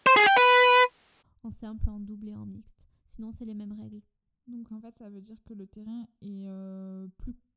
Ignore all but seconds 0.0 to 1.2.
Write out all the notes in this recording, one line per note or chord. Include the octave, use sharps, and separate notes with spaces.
C5
G#4
G5
B4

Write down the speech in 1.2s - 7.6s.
en simple, en double et en mixte. Sinon, c'est les mêmes règles. Donc en fait, ça veut dire que le terrain est euh, plus